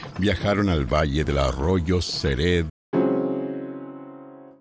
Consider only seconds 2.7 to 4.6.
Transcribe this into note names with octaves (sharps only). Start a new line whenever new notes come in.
C#3 E3 F#3 G#3 C4 C#4